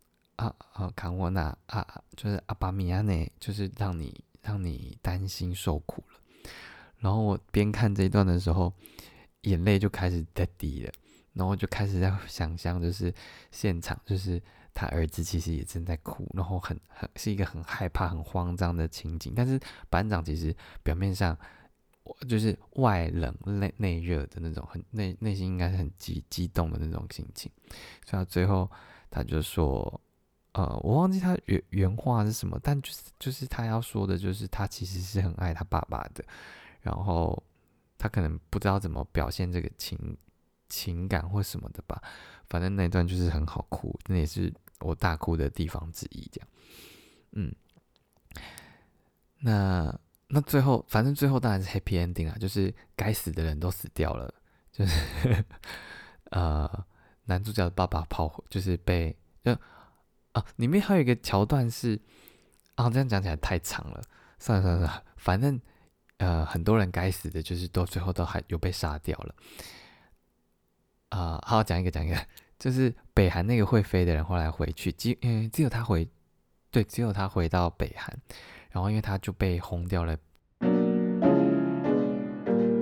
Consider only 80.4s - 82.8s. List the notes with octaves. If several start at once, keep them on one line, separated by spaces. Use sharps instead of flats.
B2 F#3 A#3 D4
C#3 F3 G#3 C#4 E4
B2 G#3 B3 D4
A#2 G3 A#3